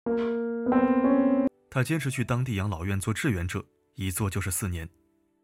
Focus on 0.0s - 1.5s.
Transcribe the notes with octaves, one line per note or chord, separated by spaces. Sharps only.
A#3
B3
C4
C#4